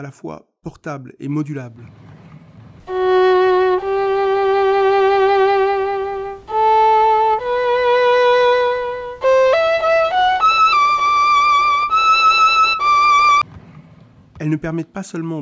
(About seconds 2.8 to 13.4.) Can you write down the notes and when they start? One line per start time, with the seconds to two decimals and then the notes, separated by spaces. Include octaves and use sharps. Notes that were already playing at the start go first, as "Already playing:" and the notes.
2.93 F#4
3.83 G4
6.52 A4
7.43 B4
9.23 C5
9.53 E5
9.83 E5
10.13 F#5
10.43 E6
10.73 D6
11.03 D6
11.92 E6
12.82 D6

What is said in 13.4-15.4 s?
Elles ne permettent pas seulement